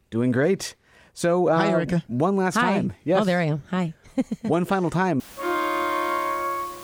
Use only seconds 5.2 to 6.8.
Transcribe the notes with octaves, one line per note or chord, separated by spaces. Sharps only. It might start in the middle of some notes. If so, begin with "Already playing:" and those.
D#4 F4 C#5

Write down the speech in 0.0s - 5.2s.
Doing great. So, uh, Hi, Erika. One last Hi. time. Yes. Oh, there I am. Hi. one final time.